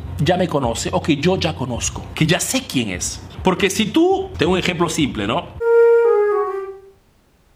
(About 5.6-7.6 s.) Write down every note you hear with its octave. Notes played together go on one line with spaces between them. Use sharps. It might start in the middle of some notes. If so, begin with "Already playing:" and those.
Already playing: A#4
G#4
F#4
G4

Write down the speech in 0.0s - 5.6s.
ya me conoce o que yo ya conozco, que ya sé quién es. Porque si tú, tengo un ejemplo simple, ¿no?